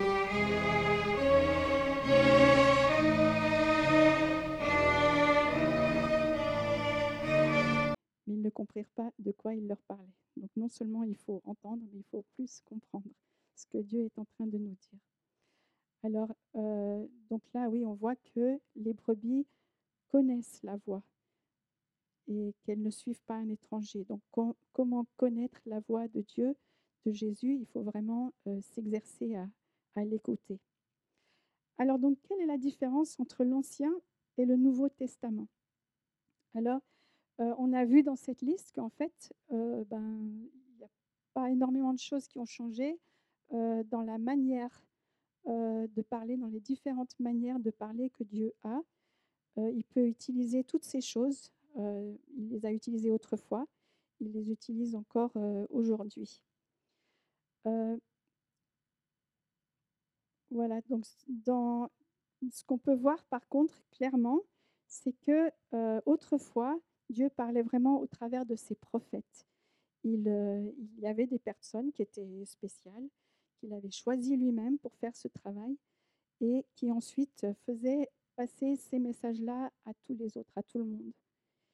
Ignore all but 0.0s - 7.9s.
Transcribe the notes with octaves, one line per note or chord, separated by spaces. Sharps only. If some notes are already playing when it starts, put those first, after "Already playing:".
Already playing: G3 G4
F2 C3 E3 G#3 G#4
E2 C3 D#3 C#4 C#5
D2 C3 D#3 C#4 C#5
A2 E3 D#4 D#5
F2 C#3 F3
E2 B2 D4 D5
D#2 C#3 E3 D#4 D#5
A2 E3 D4 D5
D#2 D3 F3 D#4 D#5
D4 D5